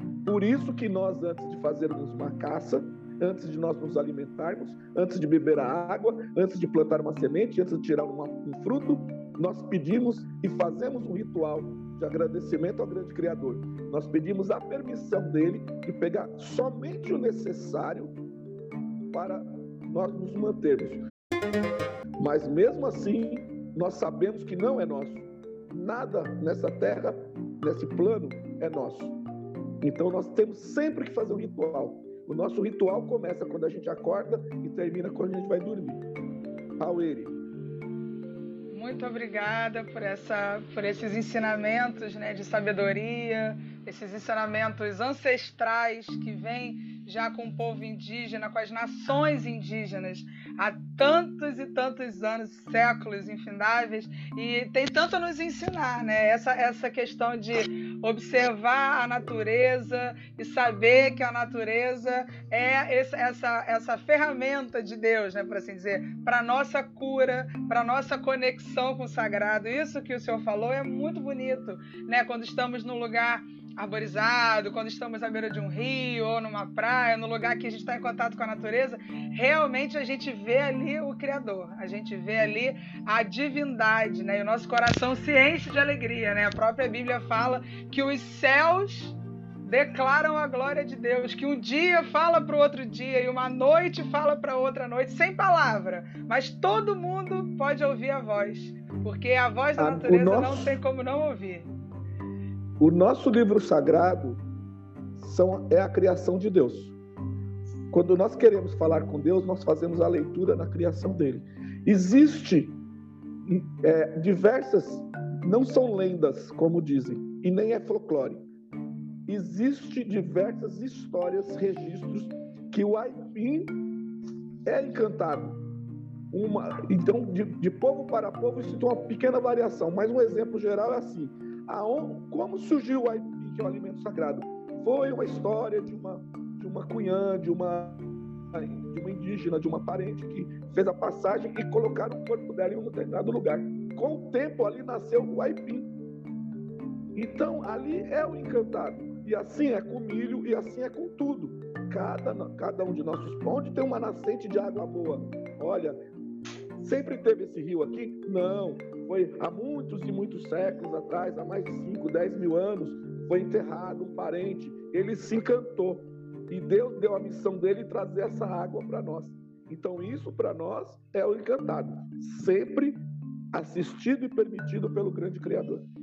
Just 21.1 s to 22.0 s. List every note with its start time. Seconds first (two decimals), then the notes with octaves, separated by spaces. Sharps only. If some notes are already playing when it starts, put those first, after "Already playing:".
21.32 F4
21.42 G#3
21.53 G#3
21.63 F3
21.79 D#3